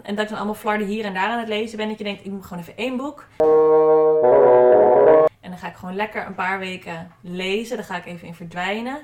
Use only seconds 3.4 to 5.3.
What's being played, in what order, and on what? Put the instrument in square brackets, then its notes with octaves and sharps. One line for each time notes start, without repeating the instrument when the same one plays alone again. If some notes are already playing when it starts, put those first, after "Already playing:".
Already playing: [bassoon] D#3
B2
C#3
B2
G#2
B2
C#3
D#3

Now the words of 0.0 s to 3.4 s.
En dat ik dan allemaal flarden hier en daar aan het lezen ben. Dat je denkt, ik moet gewoon even één boek.